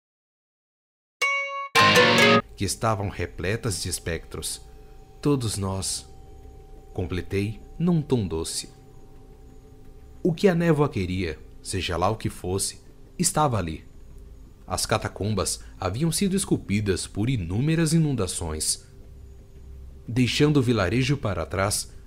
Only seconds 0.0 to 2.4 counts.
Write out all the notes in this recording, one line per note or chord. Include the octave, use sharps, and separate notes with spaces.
C#5
G#2 C4 A#4 A5 F#6
A#2 F#3 F4 B4
G#4 C#5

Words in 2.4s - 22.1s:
que estavam repletas de espectros. Todos nós. Completei num tom doce. O que a névoa queria, seja lá o que fosse, estava ali. As catacumbas haviam sido esculpidas por inúmeras inundações. Deixando o vilarejo para trás,